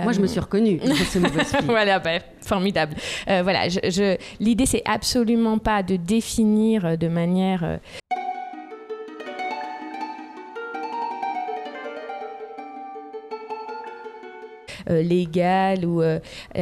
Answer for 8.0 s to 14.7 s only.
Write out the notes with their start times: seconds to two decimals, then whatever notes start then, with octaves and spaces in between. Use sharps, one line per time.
8.11 F#5
8.16 F#4 G5
8.34 F#4
8.53 D#4
8.71 A4
8.90 A4
9.08 D#4
9.20 D#5
9.26 F#4 D5
9.39 F#5
9.45 F#4
9.51 A5
9.63 D#4 A5
9.82 D#4
9.94 G5
10.00 D#4 A5
10.18 D#4
10.37 F#4
10.55 A#4
10.74 D#4 G5
10.83 A5
10.92 D#4 A#5
11.02 A5
11.10 F#4 G5
11.22 G5
11.29 D#4
11.35 F#5
11.48 A4
11.56 D#5
11.65 D4 D5
11.74 C5
11.84 A#4 D5
11.96 D#5
12.02 A#4
12.09 G5
12.21 A4 G5
12.40 A4
12.58 D4 G5
12.76 D4
12.95 A4
13.13 A4
13.31 A4 A5
13.49 A4 A5
13.68 A#4 A5
13.86 F#4 A5
14.04 A4
14.23 F#4
14.42 A4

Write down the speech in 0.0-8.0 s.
Moi, je me suis reconnue dans ces mauvaises filles. voilà, bah, formidable. voilà, je, L'idée, c'est absolument pas de définir de manière manière